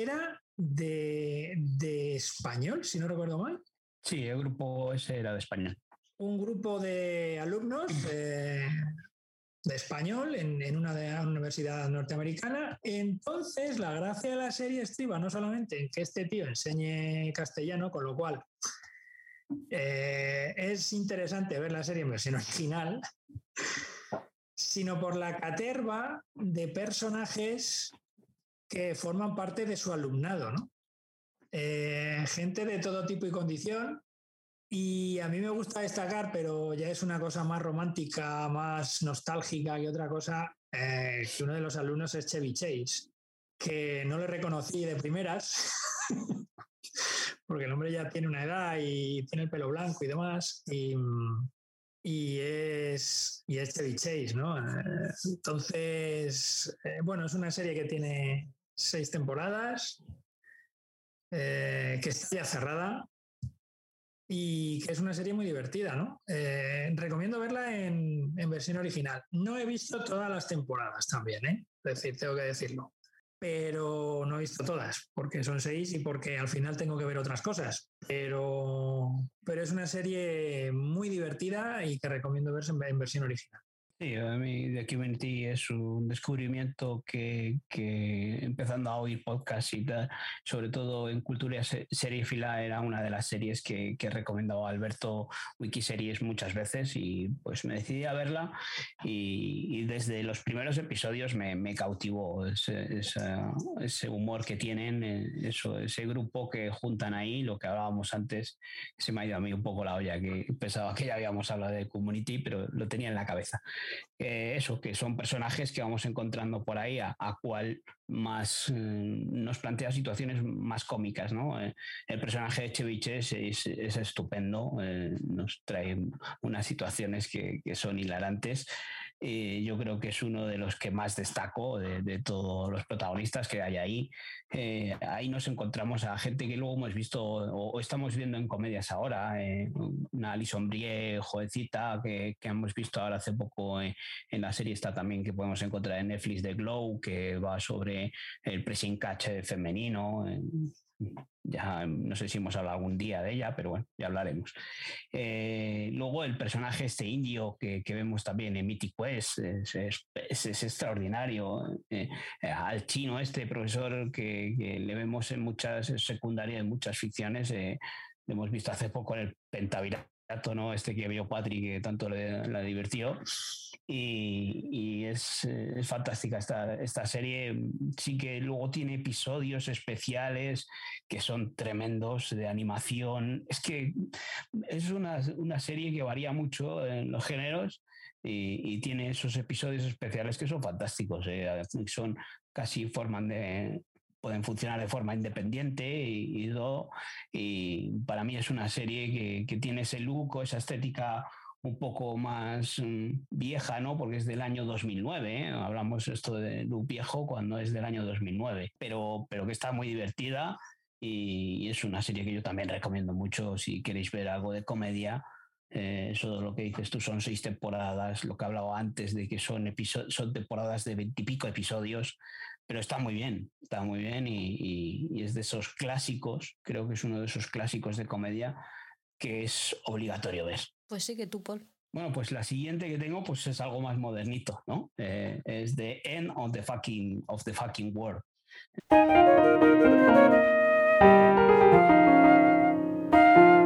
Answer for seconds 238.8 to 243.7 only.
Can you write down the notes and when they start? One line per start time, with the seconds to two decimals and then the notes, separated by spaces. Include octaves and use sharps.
238.91 D#4 D#5 G#5
239.08 D#5 G5
239.15 F4 F5
239.26 C#5
239.37 D#4 D#5
239.43 A#4
239.61 D#4 A#4 D#5
239.79 A#4
239.84 C4 C5
239.91 A#4
239.96 C5
240.07 A#3 A#4
240.14 C#5
240.31 D#5
241.01 G3 G4
241.37 A#4
241.49 G#4
241.61 G4
241.72 F3 F4 F5
241.89 D#4
242.07 C#4
242.24 D#4
243.12 D#4 F5
243.35 F3 F4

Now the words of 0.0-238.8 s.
era de, de español, si no recuerdo mal. Sí, el grupo ese era de español. Un grupo de alumnos de español en, una, universidad norteamericana. Entonces, la gracia de la serie estriba no solamente en que este tío enseñe castellano, con lo cual eh, es interesante ver la serie en versión original, sino por la caterva de personajes que forman parte de su alumnado, ¿no? Eh, gente de todo tipo y condición. Y a mí me gusta destacar, pero ya es una cosa más romántica, más nostálgica que otra cosa, eh, que uno de los alumnos es Chevy Chase, que no le reconocí de primeras, porque el hombre ya tiene una edad y tiene el pelo blanco y demás, y, es, y es Chevy Chase, ¿no? Eh, entonces, bueno, es una serie que tiene seis temporadas, eh, que está ya cerrada y que es una serie muy divertida, ¿no? Eh, recomiendo verla en, versión original. No he visto todas las temporadas también, ¿eh? Es decir, tengo que decirlo. Pero no he visto todas, porque son seis y porque al final tengo que ver otras cosas. Pero, pero es una serie muy divertida y que recomiendo verse en versión original. Sí, a mí The Community es un descubrimiento que, empezando a oír podcasts y tal, sobre todo en cultura seriefila, era una de las series que, que recomendado Alberto Wikiseries muchas veces y pues me decidí a verla y, desde los primeros episodios me, cautivó ese, ese, humor que tienen, eh, eso, ese grupo que juntan ahí, lo que hablábamos antes, se me ha ido a mí un poco la olla, que pensaba que ya habíamos hablado de Community, pero lo tenía en la cabeza. Eh, eso, que son personajes que vamos encontrando por ahí, a, cual más mm, nos plantea situaciones más cómicas. ¿no? Eh, el personaje de Cheviches es, estupendo, eh, nos trae unas situaciones que, son hilarantes. yo creo que es uno de los que más destaco de, todos los protagonistas que hay ahí. ahí nos encontramos a gente que luego hemos visto o, estamos viendo en comedias ahora, una Alison Brie, jovencita, que, que hemos visto ahora hace poco en, la serie está también que podemos encontrar en Netflix de Glow, que va sobre el pressing femenino. Ya no sé si hemos hablado algún día de ella, pero bueno, ya hablaremos. Eh, luego el personaje este indio que, vemos también en Mythic Quest es, extraordinario. Eh, al chino este profesor que, le vemos en muchas secundarias, en muchas ficciones, eh, hemos visto hace poco en el Pentaviral ¿no? este que vio Patrick que tanto le, le divirtió. Y, es, fantástica esta, esta serie. Sí que luego tiene episodios especiales que son tremendos de animación. Es que es una, una serie que varía mucho en los géneros y, tiene esos episodios especiales que son fantásticos eh, son casi forman de pueden funcionar de forma independiente y, y, para mí es una serie que, tiene ese look o esa estética un poco más mm, vieja, ¿no? Porque es del año 2009, ¿eh? hablamos esto de un viejo cuando es del año 2009, pero, pero que está muy divertida y es una serie que yo también recomiendo mucho si queréis ver algo de comedia. Eh, eso lo que dices tú son seis temporadas, lo que he hablado antes de que son, son temporadas de veintipico episodios, pero está muy bien, está muy bien y, y, es de esos clásicos, creo que es uno de esos clásicos de comedia que es obligatorio ver. Pues sí que tú, Paul. Bueno, pues la siguiente que tengo pues es algo más modernito, ¿no? Eh, es The End of the Fucking, of the fucking World